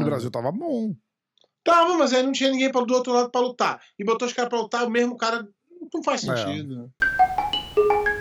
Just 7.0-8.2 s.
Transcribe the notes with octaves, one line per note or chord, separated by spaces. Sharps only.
G6
F#5
G#5
F#7
G#4
G#5
G#6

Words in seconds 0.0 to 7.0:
Brasil tava bom. Tava, mas aí não tinha ninguém do outro lado pra lutar. E botou os caras pra lutar, o mesmo cara. Não faz É. sentido.